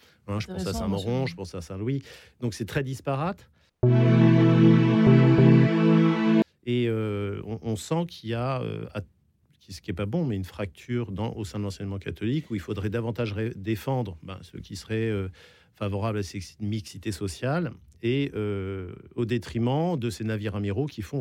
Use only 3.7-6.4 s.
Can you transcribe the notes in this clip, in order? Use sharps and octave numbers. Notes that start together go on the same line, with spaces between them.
B2 E3 A3 E4
C3
C3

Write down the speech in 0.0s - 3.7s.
Hein, je pense à Saint-Moron, je pense à Saint-Louis. Donc c'est très disparate.